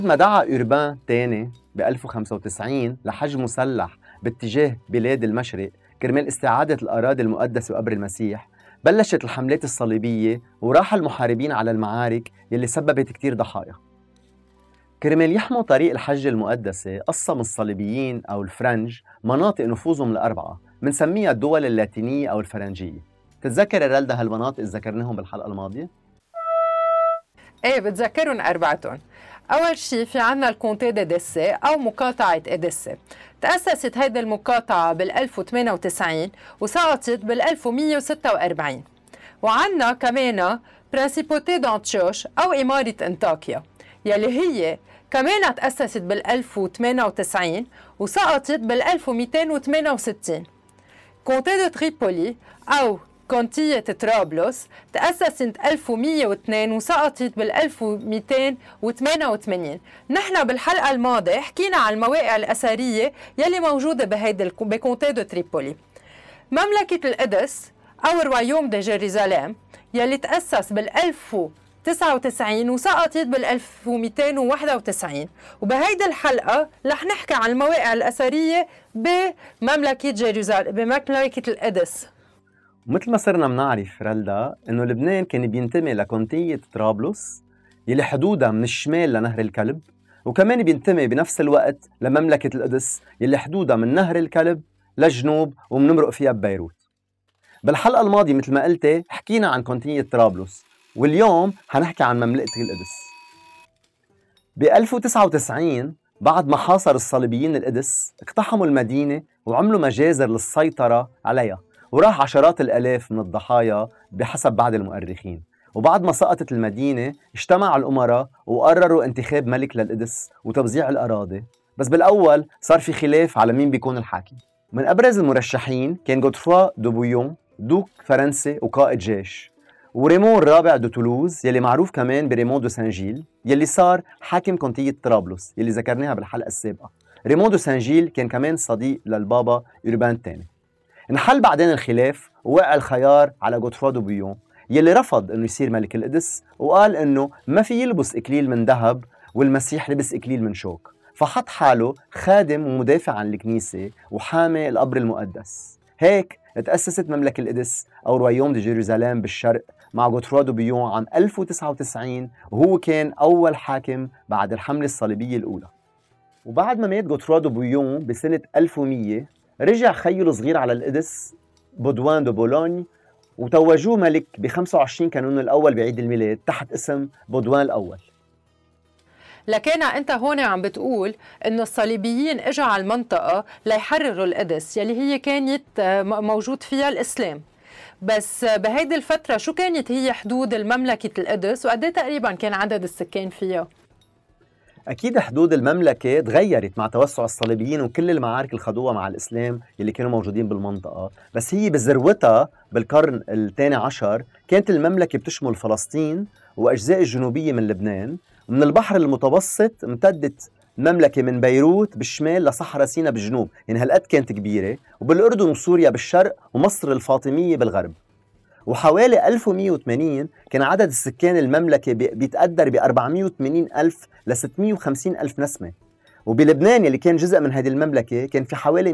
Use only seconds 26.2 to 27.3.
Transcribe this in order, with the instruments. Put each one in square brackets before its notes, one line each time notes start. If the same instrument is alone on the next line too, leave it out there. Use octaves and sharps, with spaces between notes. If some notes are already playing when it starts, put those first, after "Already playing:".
[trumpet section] E5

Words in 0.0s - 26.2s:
ما دعا أوربان الثاني ب 1095 لحج مسلح باتجاه بلاد المشرق كرمال استعادة الأراضي المقدسة وقبر المسيح بلشت الحملات الصليبية وراح المحاربين على المعارك يلي سببت كتير ضحايا. كرمال يحموا طريق الحج المقدسة قسم الصليبيين أو الفرنج مناطق نفوذهم الأربعة منسميها الدول اللاتينية أو الفرنجية. تتذكر رالدا هالمناطق اللي ذكرناهم بالحلقة الماضية؟